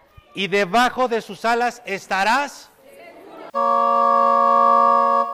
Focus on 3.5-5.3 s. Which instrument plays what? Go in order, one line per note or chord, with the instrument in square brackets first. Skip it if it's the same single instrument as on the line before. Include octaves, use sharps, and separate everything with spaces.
[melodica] A#3 C#5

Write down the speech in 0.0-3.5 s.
y debajo de sus alas estarás.